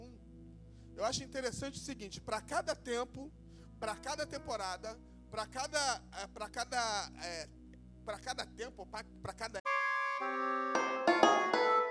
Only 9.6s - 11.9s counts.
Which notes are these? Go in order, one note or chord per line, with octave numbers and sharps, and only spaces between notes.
C#5 C6 D6
C4 G4 C#5
C5
F4 F5 A5 C#6
F#4 G#4
A4 B4 E5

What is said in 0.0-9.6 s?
1, eu acho interessante o seguinte: para cada tempo, para cada temporada, para cada, para cada, é, para cada tempo, para cada